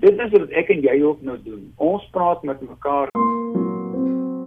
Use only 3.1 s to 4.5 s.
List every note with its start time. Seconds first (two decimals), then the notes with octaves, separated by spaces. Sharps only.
3.15 A#3 C6
3.55 F#3
3.93 C4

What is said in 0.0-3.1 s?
dit is wat ek en jy ook nou doen. Ons praat met mekaar